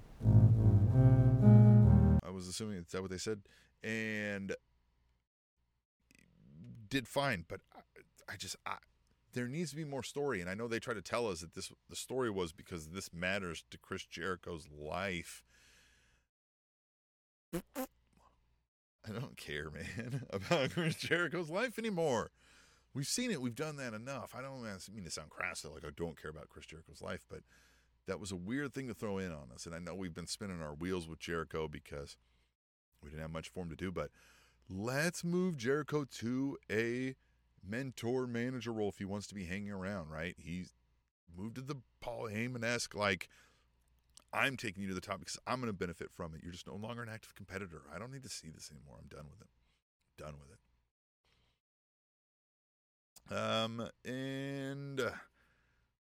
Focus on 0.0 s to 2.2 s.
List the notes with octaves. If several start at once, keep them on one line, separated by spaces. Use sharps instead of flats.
G#1 A#2
A1 G2
A#1 C3
A#2 G#3
D#2 G3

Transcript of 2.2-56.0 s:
I was assuming is that what they said, and did fine. But I, I just I, there needs to be more story, and I know they try to tell us that this the story was because this matters to Chris Jericho's life. I don't care, man, about Chris Jericho's life anymore. We've seen it. We've done that enough. I don't mean to sound crass, like I don't care about Chris Jericho's life, but that was a weird thing to throw in on us. And I know we've been spinning our wheels with Jericho because we didn't have much for him to do, but let's move Jericho to a mentor manager role if he wants to be hanging around, right? He's moved to the Paul Heyman esque, like, I'm taking you to the top because I'm going to benefit from it. You're just no longer an active competitor. I don't need to see this anymore. I'm done with it. Done with it. Um, and